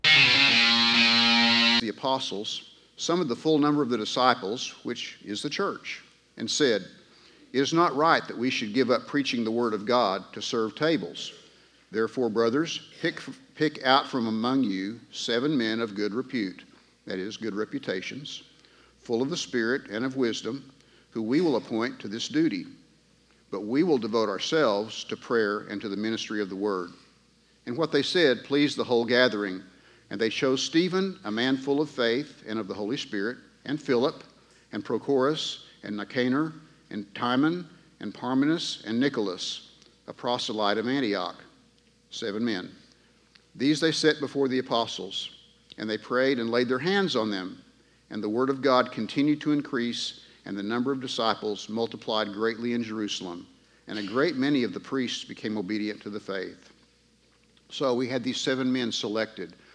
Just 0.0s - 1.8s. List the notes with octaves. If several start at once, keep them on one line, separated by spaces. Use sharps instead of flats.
D#3
C#3
B2
C#3
A#2
A#2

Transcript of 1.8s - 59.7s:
the apostles, summoned the full number of the disciples, which is the church, and said, It is not right that we should give up preaching the word of God to serve tables. Therefore, brothers, pick, pick out from among you seven men of good repute, that is, good reputations, full of the Spirit and of wisdom, who we will appoint to this duty. But we will devote ourselves to prayer and to the ministry of the word. And what they said pleased the whole gathering and they chose Stephen, a man full of faith and of the Holy Spirit, and Philip, and Prochorus, and Nicanor, and Timon, and Parmenas, and Nicholas, a proselyte of Antioch. Seven men. These they set before the apostles, and they prayed and laid their hands on them. And the word of God continued to increase, and the number of disciples multiplied greatly in Jerusalem. And a great many of the priests became obedient to the faith. So we had these seven men selected